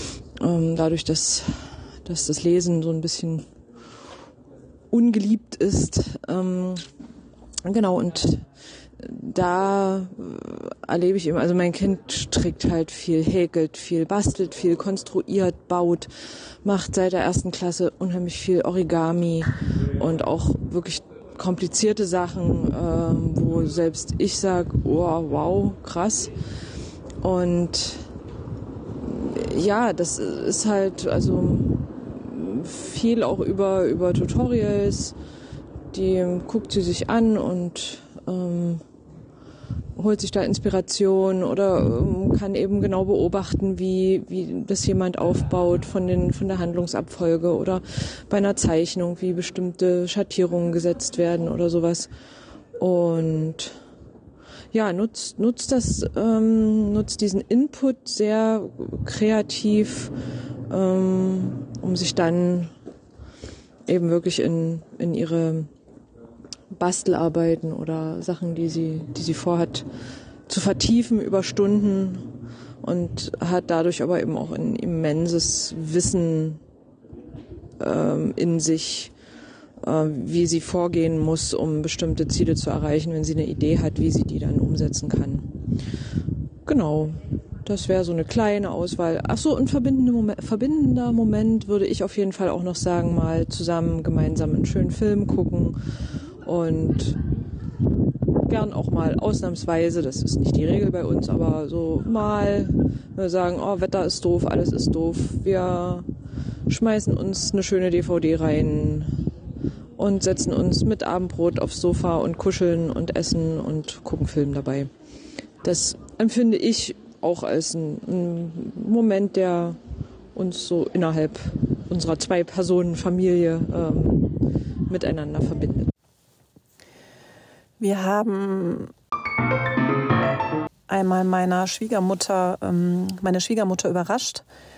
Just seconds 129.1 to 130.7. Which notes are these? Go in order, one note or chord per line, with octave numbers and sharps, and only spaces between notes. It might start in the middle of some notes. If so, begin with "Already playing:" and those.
D6
C#7
B1
C5
A6
C3
C#3
A#1
E5
A5
D#3